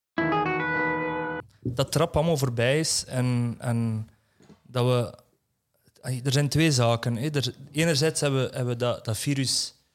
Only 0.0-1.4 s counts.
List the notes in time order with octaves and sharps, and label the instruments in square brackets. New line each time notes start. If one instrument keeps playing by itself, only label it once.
[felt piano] E1 D#2 D#3 [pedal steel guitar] E4
[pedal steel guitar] G#4
F#4
B4
[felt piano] E1 D#2 D#3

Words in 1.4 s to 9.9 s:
dat trap allemaal voorbij is en, en dat we... allee, Er zijn twee zaken. Hè. Er, enerzijds hebben we, hebben we dat, dat virus,